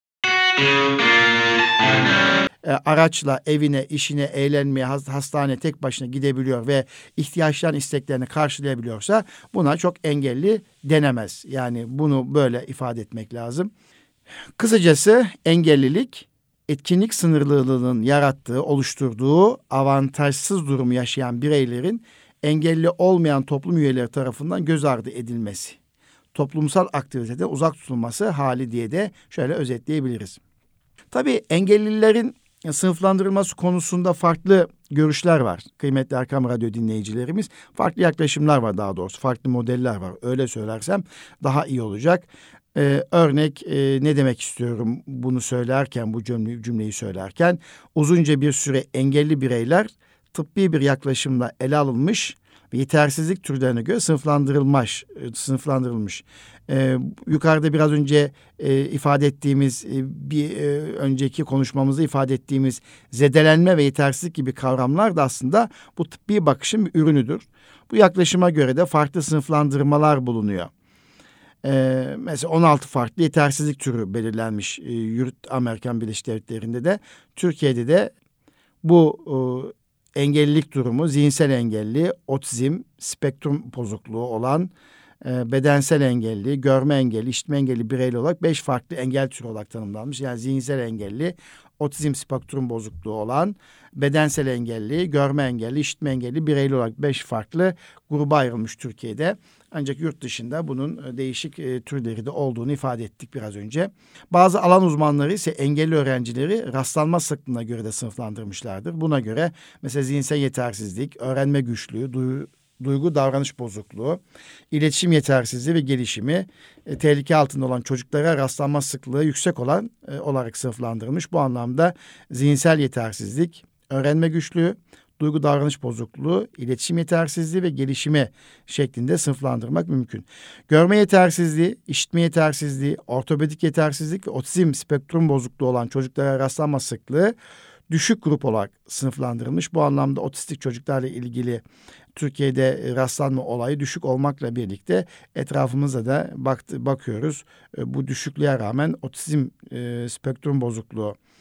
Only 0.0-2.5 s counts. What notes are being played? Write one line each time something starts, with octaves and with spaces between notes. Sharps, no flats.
F#4
C#3
A#3 F4
A5
A2 C3
G3 C#4